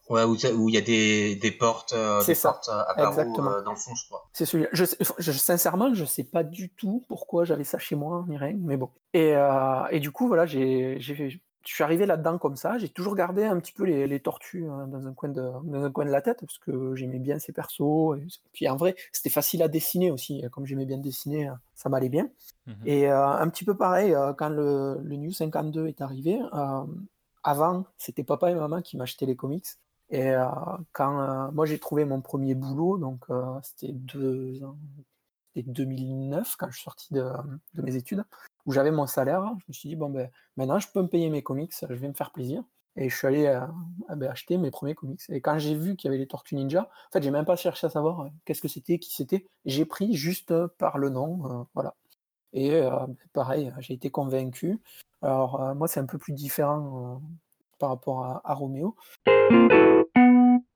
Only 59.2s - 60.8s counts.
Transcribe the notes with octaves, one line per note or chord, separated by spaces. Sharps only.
G#4 A#4 C5
A#3 C4 F4
E4 F#4 A4 B4
B3 F#5